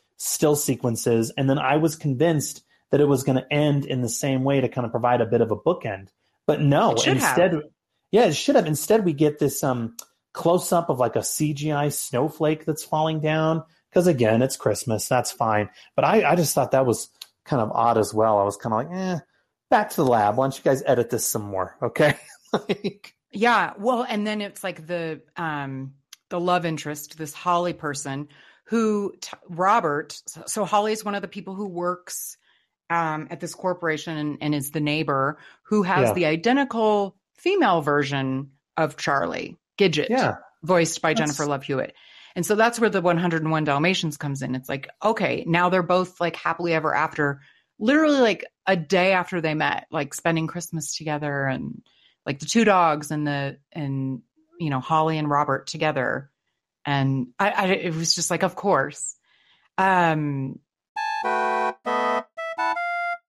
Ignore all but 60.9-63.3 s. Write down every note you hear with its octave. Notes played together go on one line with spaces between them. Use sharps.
G#5 A5
A3 F#4 B4 G5
A3 B3 D#5 E5
E5
E4 F#5 A5
F5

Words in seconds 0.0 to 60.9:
still sequences, and then I was convinced that it was going to end in the same way to kind of provide a bit of a bookend. But no, should have. instead, yeah, it should have. Instead, we get this um, close up of like a CGI snowflake that's falling down. Because again, it's Christmas. That's fine. But I, I just thought that was kind of odd as well. I was kind of like, eh, back to the lab. Why don't you guys edit this some more? Okay. Yeah, well, and then it's like the um the love interest, this Holly person who t- Robert. So, so Holly is one of the people who works um at this corporation and, and is the neighbor who has Yeah. the identical female version of Charlie Gidget, Yeah. voiced by That's- Jennifer Love Hewitt. And so that's where the 101 Dalmatians comes in. It's like, okay, now they're both like happily ever after, literally like a day after they met, like spending Christmas together and like the two dogs and the, and, you know, Holly and Robert together. And I, I it was just like, of course. Um,